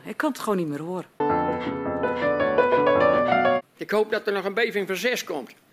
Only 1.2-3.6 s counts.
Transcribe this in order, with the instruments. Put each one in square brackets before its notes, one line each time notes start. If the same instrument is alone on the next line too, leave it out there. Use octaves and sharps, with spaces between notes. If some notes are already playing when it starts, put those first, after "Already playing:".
Already playing: [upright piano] D3 B3 A4
F2
B3
C#3
F2
B3 B4
D3 D5
D2 C#5
B3 B4
D3 B4
C#5
F2
D5
B2 D5
F#5
F#3 F5
C#5